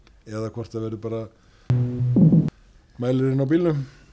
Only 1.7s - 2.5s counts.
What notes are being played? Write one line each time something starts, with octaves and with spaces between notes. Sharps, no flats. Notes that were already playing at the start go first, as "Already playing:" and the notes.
Already playing: B2
F3
D#3
D#3